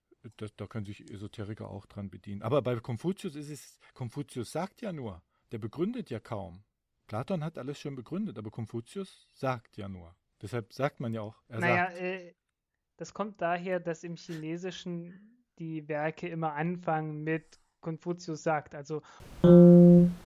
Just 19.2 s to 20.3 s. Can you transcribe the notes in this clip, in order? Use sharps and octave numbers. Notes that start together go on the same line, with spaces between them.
F3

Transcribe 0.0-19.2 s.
das, da können sich Esoteriker auch dran bedienen. Aber bei Konfuzius ist es, Konfuzius sagt ja nur, der begründet ja kaum. Platon hat alles schon begründet, aber Konfuzius sagt ja nur. Deshalb sagt man ja auch, er naja, sagt. Äh, das kommt daher, dass im Chinesischen die Werke immer anfangen mit Konfuzius sagt, also